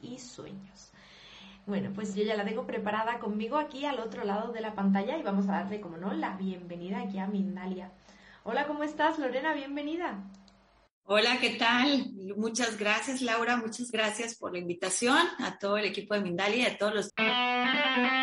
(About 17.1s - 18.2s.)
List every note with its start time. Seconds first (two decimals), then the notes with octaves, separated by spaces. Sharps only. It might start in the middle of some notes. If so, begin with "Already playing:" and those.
17.19 A3
17.27 B3
17.65 C4
17.75 D4
17.85 C4
17.95 B3
18.04 C4